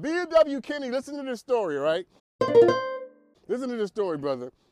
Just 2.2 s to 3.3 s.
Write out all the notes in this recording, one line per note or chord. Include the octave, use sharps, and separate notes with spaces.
C5
D4
A#4
F4
C5